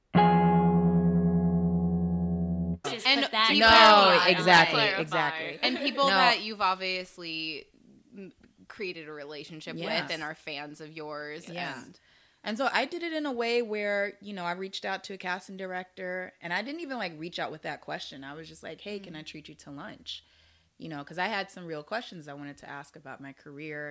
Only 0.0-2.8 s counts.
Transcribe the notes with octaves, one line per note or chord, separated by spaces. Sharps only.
E2 F3 G#4 G#5